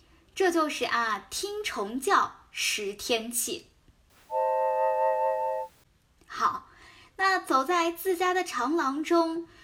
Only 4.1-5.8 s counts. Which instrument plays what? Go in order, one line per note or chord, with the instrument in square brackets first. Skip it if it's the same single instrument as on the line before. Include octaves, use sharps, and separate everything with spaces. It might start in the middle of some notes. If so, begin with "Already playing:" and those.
[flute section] C5 D#5 A5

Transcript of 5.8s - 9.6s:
好，那走在自家的长廊中，